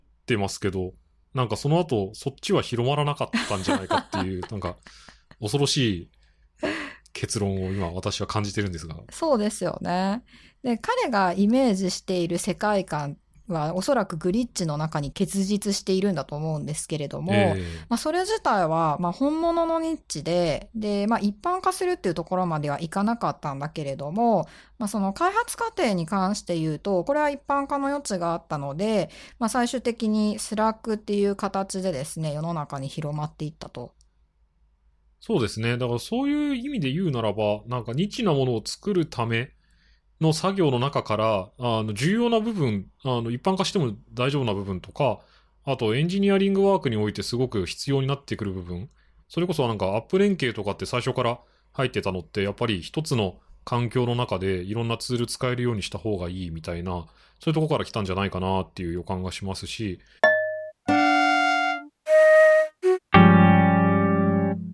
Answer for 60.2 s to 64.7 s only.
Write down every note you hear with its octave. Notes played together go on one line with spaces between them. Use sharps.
D#5
D4 F5 F#5
D#5
F#4
G2 F3 G3 G#3 C#4 G4